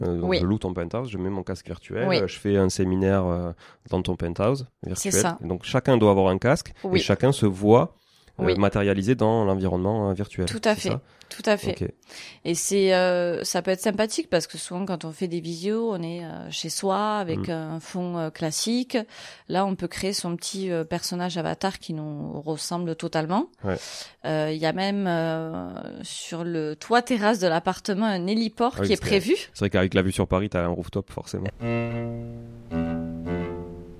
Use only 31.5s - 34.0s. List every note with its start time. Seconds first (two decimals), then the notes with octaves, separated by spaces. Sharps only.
31.61 A#2
32.71 E2
33.26 F2